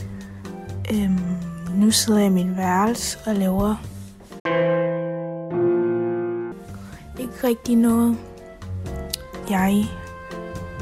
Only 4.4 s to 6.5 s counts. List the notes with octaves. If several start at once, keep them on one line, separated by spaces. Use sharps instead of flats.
E3 C5
A#2 F3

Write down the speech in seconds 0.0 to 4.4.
Øhm, nu sidder jeg i min værelse og laver